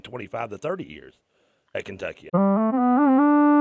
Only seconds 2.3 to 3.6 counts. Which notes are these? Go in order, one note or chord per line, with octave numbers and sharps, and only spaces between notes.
F3
G3
A3
C4
B3
D4
C4
D4